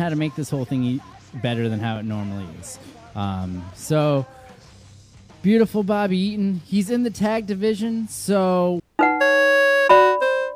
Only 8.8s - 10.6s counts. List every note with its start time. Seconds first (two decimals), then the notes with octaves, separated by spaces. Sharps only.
8.99 D#4 B4 F#5
9.21 C#5
9.89 F#4 D5 B5
10.21 C5